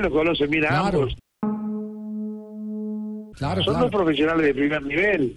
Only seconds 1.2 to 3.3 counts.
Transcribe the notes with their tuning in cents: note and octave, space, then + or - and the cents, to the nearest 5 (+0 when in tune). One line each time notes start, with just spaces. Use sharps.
G#3 +45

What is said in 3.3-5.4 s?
claro, Son claro. dos profesionales de primer nivel.